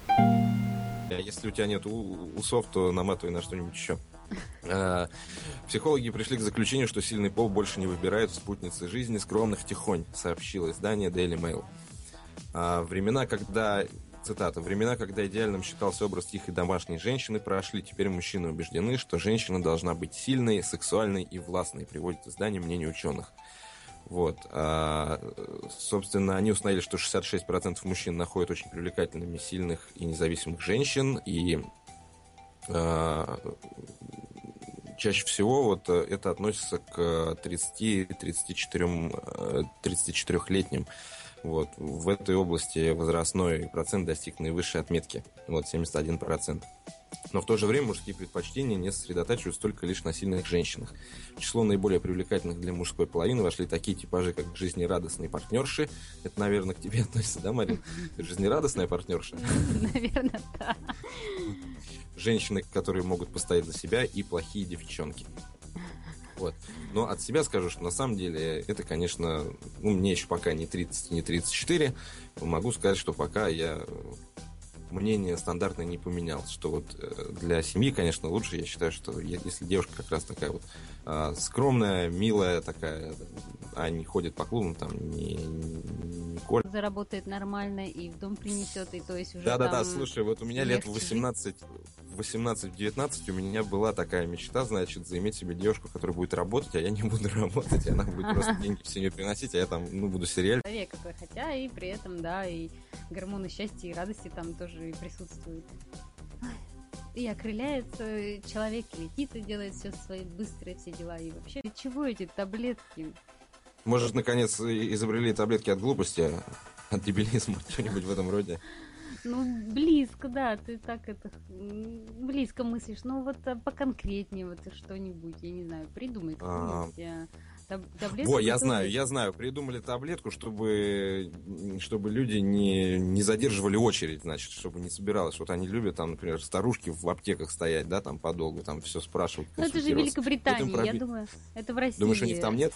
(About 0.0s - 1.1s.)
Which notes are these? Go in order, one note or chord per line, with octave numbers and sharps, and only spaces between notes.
G5
A#2 G3 A#3 F5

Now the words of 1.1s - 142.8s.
если у тебя нет усов, то наматывай на что-нибудь еще. А, психологи пришли к заключению, что сильный пол больше не выбирает в спутнице жизни скромных тихонь, сообщило издание Daily Mail. А, времена, когда цитата, «Времена, когда идеальным считался образ тихой домашней женщины, прошли. Теперь мужчины убеждены, что женщина должна быть сильной, сексуальной и властной», приводит издание мнение ученых. Вот. А, собственно, они установили, что 66% мужчин находят очень привлекательными сильных и независимых женщин, и а, чаще всего вот это относится к 30-34 34-летним. Вот. В этой области возрастной процент достиг наивысшей отметки. Вот, 71%. Но в то же время мужские предпочтения не сосредотачиваются только лишь на сильных женщинах. В число наиболее привлекательных для мужской половины вошли такие типажи, как жизнерадостные партнерши. Это, наверное, к тебе относится, да, Марин? Жизнерадостная партнерша? Наверное, да. Женщины, которые могут постоять за себя, и плохие девчонки. Вот. Но от себя скажу, что на самом деле это, конечно, ну, мне еще пока не 30, не 34. Могу сказать, что пока я мнение стандартное не поменялось, что вот э, для семьи, конечно, лучше, я считаю, что если девушка как раз такая вот а, скромная, милая такая, а не ходит по клубам, там, не, не коль. Заработает нормально и в дом принесет, и то есть уже Да-да-да, слушай, вот у меня лет 18, 18-19 у меня была такая мечта, значит, заиметь себе девушку, которая будет работать, а я не буду работать, и она будет просто деньги в семью приносить, а я там, ну, буду сериал. Человека, хотя и при этом, да, и гормоны счастья и радости там тоже присутствуют. И окрыляется человек, летит и делает все свои быстрые все дела. И вообще, для чего эти таблетки? Может, наконец, изобрели таблетки от глупости, от дебилизма, что-нибудь в этом роде? Ну, близко, да, ты так это близко мыслишь. Ну, вот а, поконкретнее вот что-нибудь, я не знаю, придумай. Таблетку. Во, я знаю, я знаю. Придумали таблетку, чтобы, чтобы люди не, не задерживали очередь, значит, чтобы не собиралось. Вот они любят, там, например, старушки в аптеках стоять, да, там подолгу, там все спрашивают. Ну, это же Великобритания, вот я думаю, это в России. Думаешь, у них там нет